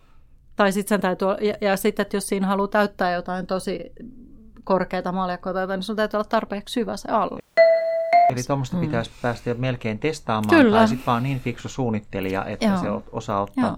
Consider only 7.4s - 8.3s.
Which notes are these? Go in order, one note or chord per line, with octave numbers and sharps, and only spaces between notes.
E5
F5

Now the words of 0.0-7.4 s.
Tai sitten sen täytyy, ja, ja sitten, että jos siinä haluaa täyttää jotain tosi korkeita maljakkoita, niin sun täytyy olla tarpeeksi syvä se allas.